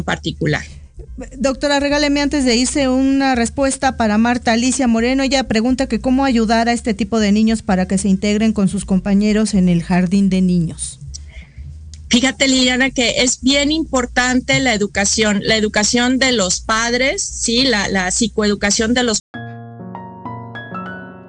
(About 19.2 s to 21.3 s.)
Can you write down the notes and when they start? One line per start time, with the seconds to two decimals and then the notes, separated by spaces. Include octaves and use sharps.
19.34 A#2 G#6
19.80 F#3
19.95 A#5
20.25 A#2 B5
20.55 G#6
20.71 F#3 E6
20.86 F#6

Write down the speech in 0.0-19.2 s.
en particular. Doctora, regáleme antes de irse una respuesta para Marta Alicia Moreno. Ella pregunta que cómo ayudar a este tipo de niños para que se integren con sus compañeros en el jardín de niños. Fíjate, Liliana, que es bien importante la educación, la educación de los padres, sí, la, psicoeducación de los